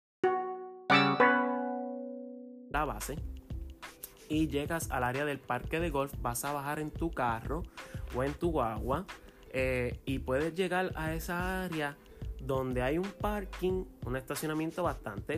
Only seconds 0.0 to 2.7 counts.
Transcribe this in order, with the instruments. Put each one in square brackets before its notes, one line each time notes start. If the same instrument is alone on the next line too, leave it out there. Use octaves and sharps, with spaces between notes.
[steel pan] F#4
[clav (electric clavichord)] C#3 G3 C#4 [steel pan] F#5 D6 E6
[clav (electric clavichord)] B3 C#4 C#5 [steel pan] B4